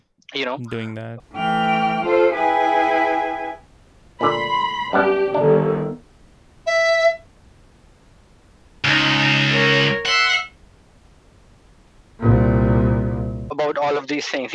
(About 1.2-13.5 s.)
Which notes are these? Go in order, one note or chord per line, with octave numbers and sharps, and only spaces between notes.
E3 A3 G5 F6
F4 A4 C5
E4 G#4 B4 G5 G#5
A#2 D3 B5 C6
F#2 G3 B3 D4 G4
G1 D#3 D4
E5
C#2 D#4
A#4 C#5
E5 F#5 C6
C2 A#2